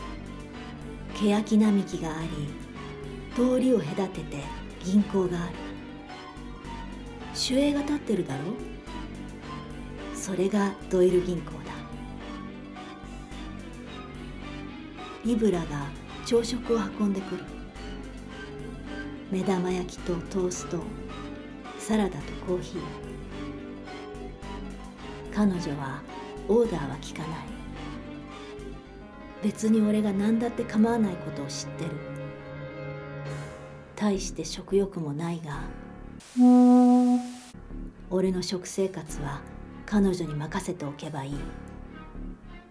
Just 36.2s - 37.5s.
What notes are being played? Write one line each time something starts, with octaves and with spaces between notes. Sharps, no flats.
B3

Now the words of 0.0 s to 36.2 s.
欅並木があり通りを隔てて銀行がある。守衛が立ってるだろ？それがドイル銀行だ。リブラが朝食を運んでくる。目玉焼きとトーストサラダとコーヒー。彼女はオーダーは聞かない。別に俺が何だって構わないことを知ってる。大して食欲もないが